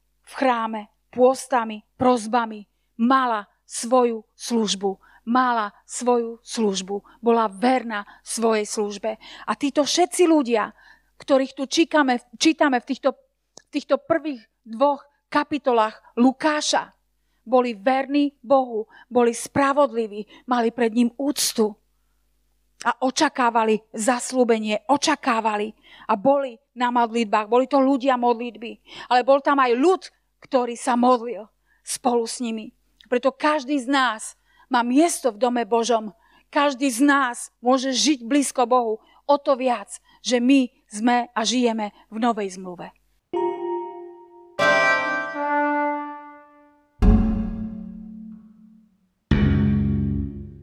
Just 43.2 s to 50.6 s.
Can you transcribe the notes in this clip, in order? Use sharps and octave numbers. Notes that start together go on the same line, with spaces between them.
F4 G4 A#5
C4 D4 D#4 G4 D5 E5
D4
F#3 A3
C#2 F#2